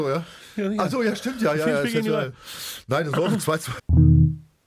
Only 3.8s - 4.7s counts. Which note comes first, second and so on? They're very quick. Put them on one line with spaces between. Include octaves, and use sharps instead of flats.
E2 B2 D#3